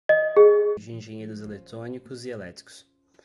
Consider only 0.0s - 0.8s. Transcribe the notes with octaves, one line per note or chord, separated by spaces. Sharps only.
D#5
G#4